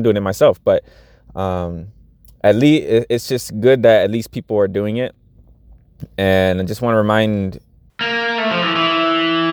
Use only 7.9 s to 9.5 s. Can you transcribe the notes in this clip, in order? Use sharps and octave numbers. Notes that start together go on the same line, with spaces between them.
A#3
A3
F3
E3
E3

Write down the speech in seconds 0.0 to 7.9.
doing it myself but um at least it's just good that at least people are doing it. And i just want to remind